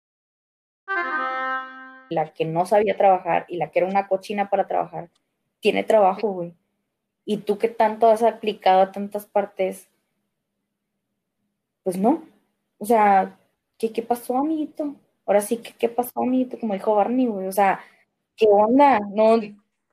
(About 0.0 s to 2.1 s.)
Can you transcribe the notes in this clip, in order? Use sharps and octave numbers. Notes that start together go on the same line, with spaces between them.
G4
F4
C4
D#4
C4